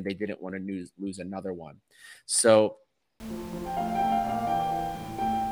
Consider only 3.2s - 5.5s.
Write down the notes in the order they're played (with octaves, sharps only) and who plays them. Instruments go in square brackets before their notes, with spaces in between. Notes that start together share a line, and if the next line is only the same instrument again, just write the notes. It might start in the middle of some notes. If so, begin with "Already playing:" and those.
Already playing: [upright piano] A3
F3
F3
G5
A3 F5
G5
A3
F5
A#2
F5
E3 G5
E3
A2
A3 G5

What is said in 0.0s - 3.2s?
They didn't want to lose, lose another one. So